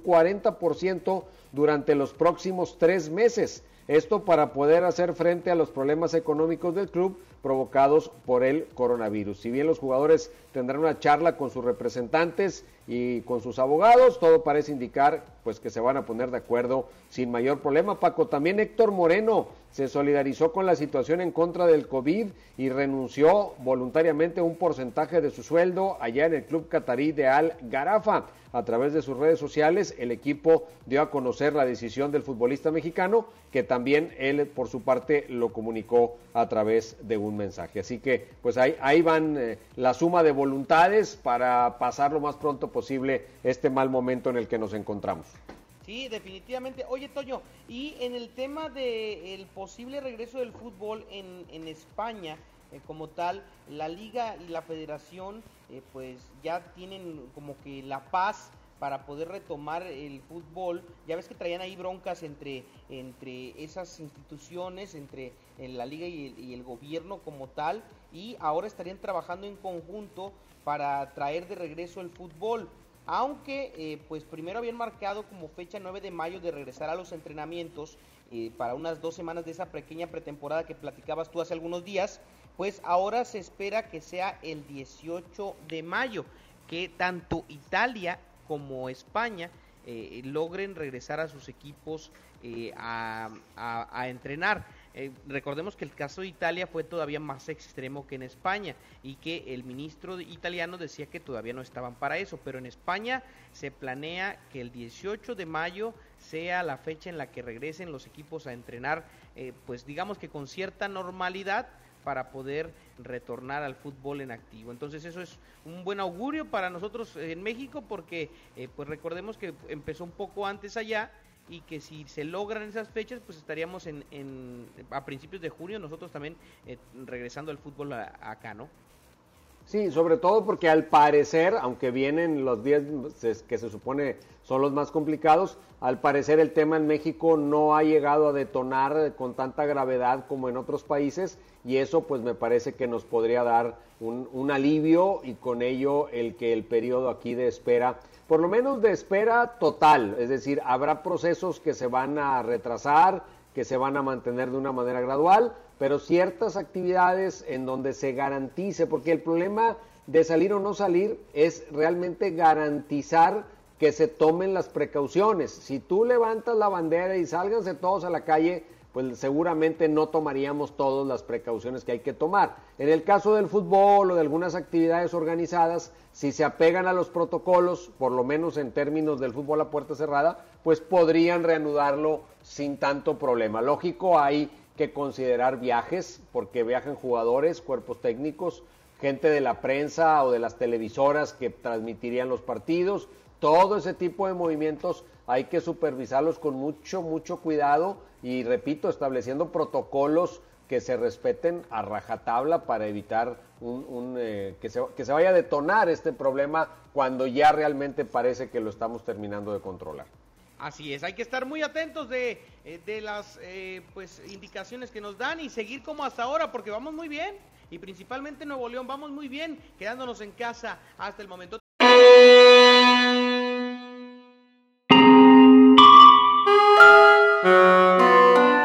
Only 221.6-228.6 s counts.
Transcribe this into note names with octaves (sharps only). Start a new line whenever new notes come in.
B3 B4
C4 G#4 A#5
B5 C#6 D6
G#4
E5 F6
F#3
B3 F4
D4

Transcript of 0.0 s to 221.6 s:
40% durante los próximos tres meses. Esto para poder hacer frente a los problemas económicos del club provocados por el coronavirus. Si bien los jugadores tendrán una charla con sus representantes y con sus abogados, todo parece indicar pues que se van a poner de acuerdo sin mayor problema. Paco, también Héctor Moreno se solidarizó con la situación en contra del COVID y renunció voluntariamente un porcentaje de su sueldo allá en el club catarí de Al Garafa. A través de sus redes sociales, el equipo dio a conocer la decisión del futbolista mexicano, que también él por su parte lo comunicó a través de un mensaje. Así que pues ahí, ahí van eh, la suma de voluntades para pasar lo más pronto posible este mal momento en el que nos encontramos. Sí, definitivamente. Oye, Toño, y en el tema del posible regreso del fútbol en, en España, eh, como tal, la liga y la federación eh, pues ya tienen como que la paz para poder retomar el fútbol. Ya ves que traían ahí broncas entre, entre esas instituciones, entre eh, la liga y el, y el gobierno como tal, y ahora estarían trabajando en conjunto para traer de regreso el fútbol aunque eh, pues primero habían marcado como fecha 9 de mayo de regresar a los entrenamientos eh, para unas dos semanas de esa pequeña pretemporada que platicabas tú hace algunos días, pues ahora se espera que sea el 18 de mayo, que tanto Italia como España eh, logren regresar a sus equipos a, a entrenar. Eh, recordemos que el caso de Italia fue todavía más extremo que en España y que el ministro italiano decía que todavía no estaban para eso, pero en España se planea que el 18 de mayo sea la fecha en la que regresen los equipos a entrenar, eh, pues digamos que con cierta normalidad para poder retornar al fútbol en activo. Entonces eso es un buen augurio para nosotros en México porque eh, pues recordemos que empezó un poco antes allá y que si se logran esas fechas, pues estaríamos en, en a principios de junio nosotros también eh, regresando al fútbol a, acá, ¿no? Sí, sobre todo porque al parecer, aunque vienen los días que se supone son los más complicados, al parecer el tema en México no ha llegado a detonar con tanta gravedad como en otros países y eso pues me parece que nos podría dar un, un alivio y con ello el que el periodo aquí de espera por lo menos de espera total, es decir, habrá procesos que se van a retrasar, que se van a mantener de una manera gradual, pero ciertas actividades en donde se garantice, porque el problema de salir o no salir es realmente garantizar que se tomen las precauciones. Si tú levantas la bandera y sálganse todos a la calle, pues seguramente no tomaríamos todas las precauciones que hay que tomar. En el caso del fútbol o de algunas actividades organizadas, si se apegan a los protocolos, por lo menos en términos del fútbol a puerta cerrada, pues podrían reanudarlo sin tanto problema. Lógico, hay que considerar viajes, porque viajan jugadores, cuerpos técnicos, gente de la prensa o de las televisoras que transmitirían los partidos, todo ese tipo de movimientos hay que supervisarlos con mucho, mucho cuidado y repito, estableciendo protocolos que se respeten a rajatabla para evitar un, eh, que, se, que se vaya a detonar este problema cuando ya realmente parece que lo estamos terminando de controlar. Así es, hay que estar muy atentos de, eh, de las eh, pues indicaciones que nos dan y seguir como hasta ahora porque vamos muy bien y principalmente Nuevo León vamos muy bien quedándonos en casa hasta el momento.